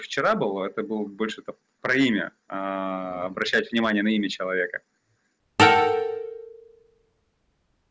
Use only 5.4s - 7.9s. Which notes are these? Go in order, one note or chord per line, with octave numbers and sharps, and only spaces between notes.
A4 A#4 F#5 G5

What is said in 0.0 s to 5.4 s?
вчера был, это был больше про имя, а, обращать внимание на имя человека.